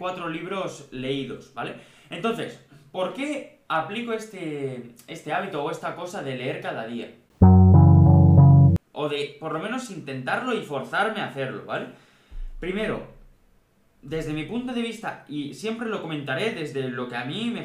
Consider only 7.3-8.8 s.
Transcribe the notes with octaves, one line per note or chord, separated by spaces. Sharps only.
F#2 F#3
C#3 E3
F#2
C#3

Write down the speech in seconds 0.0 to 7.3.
cuatro libros leídos, ¿vale? Entonces, ¿por qué aplico este, este hábito o esta cosa de leer cada día?